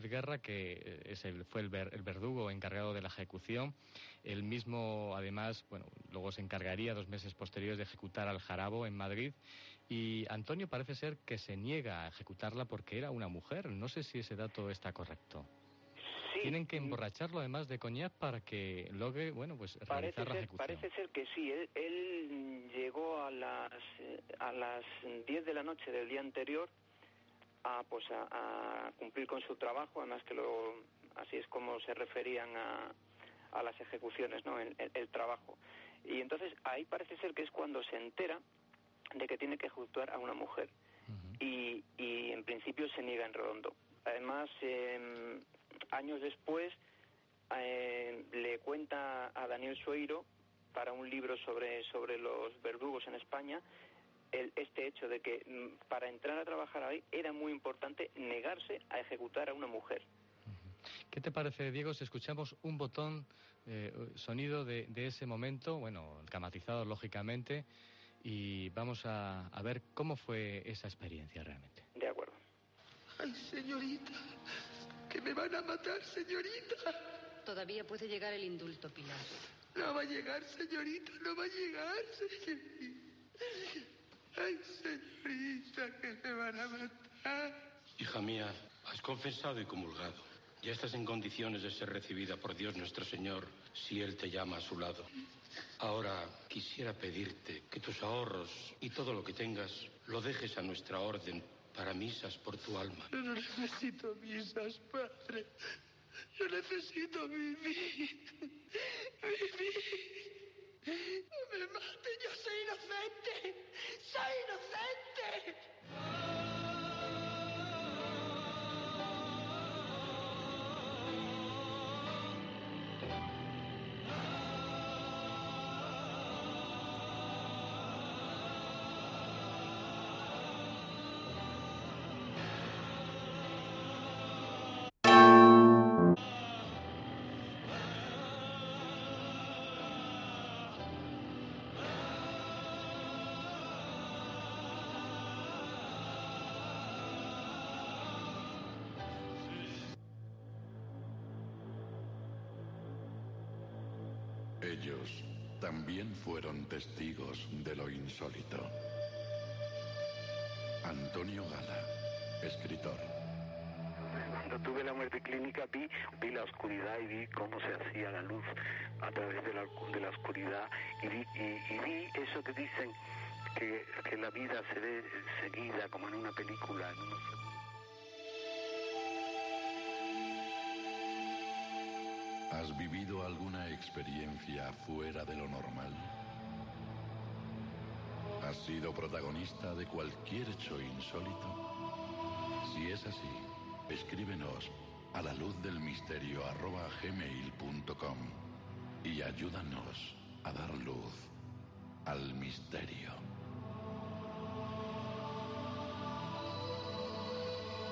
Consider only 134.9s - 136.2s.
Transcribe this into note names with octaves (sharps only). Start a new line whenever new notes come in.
A#2 A3 G5
F2